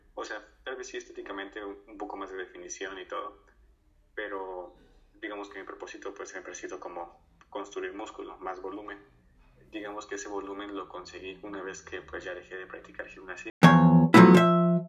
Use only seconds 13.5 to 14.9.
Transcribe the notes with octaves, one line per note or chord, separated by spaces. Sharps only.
E2 F3 C#5
F3 F#3 A3 B3 E4
F3 E5